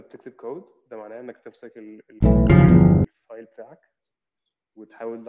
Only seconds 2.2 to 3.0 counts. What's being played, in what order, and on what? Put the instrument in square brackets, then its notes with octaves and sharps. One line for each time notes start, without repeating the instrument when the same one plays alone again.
[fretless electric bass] B1 A2 E3
[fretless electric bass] F#1 D#2 C#3 [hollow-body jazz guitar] F3
[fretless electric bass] G1 E2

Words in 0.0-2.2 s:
بتكتب كود ده معناه إنك تمسك ال- ال